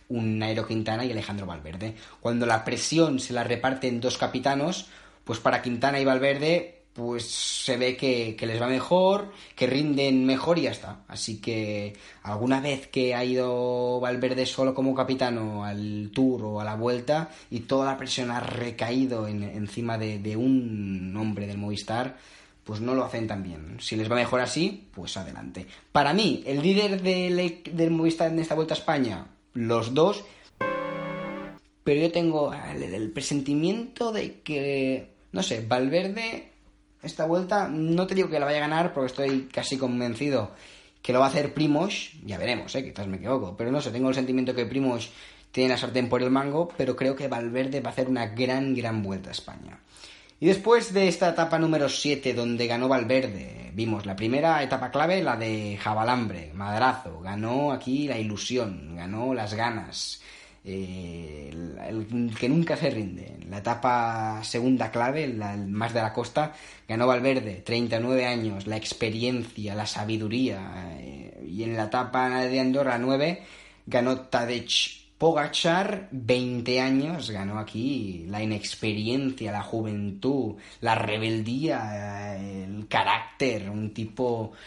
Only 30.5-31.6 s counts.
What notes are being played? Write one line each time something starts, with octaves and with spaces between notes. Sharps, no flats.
E3 G3 D4 C5 C#5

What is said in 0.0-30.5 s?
un Nairo Quintana y Alejandro Valverde. Cuando la presión se la reparten dos capitanos, pues para Quintana y Valverde pues se ve que, les va mejor, que rinden mejor y ya está. Así que alguna vez que ha ido Valverde solo como capitano al Tour o a la Vuelta y toda la presión ha recaído encima de, un hombre del Movistar, pues no lo hacen tan bien. Si les va mejor así, pues adelante. Para mí, el líder del, del Movistar en esta Vuelta a España, los dos,